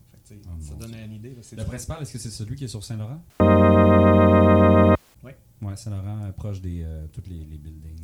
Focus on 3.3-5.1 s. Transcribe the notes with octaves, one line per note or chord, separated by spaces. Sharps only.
F#2 G3 A#3 D#4 C5 D#5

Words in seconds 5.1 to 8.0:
Oui. Oui, Saint-Laurent, euh, proche de euh, tous les, les, buildings.